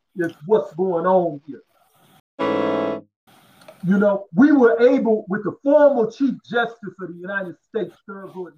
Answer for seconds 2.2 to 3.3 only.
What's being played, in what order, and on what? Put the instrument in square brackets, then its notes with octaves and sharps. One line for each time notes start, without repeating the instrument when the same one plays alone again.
[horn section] G#2 E3 A3 C#4